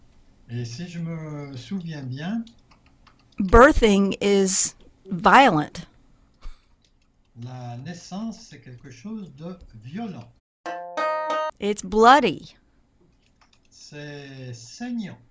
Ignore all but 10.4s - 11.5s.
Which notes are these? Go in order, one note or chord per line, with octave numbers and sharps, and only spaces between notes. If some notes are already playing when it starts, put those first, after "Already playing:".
F3
D#4
D#4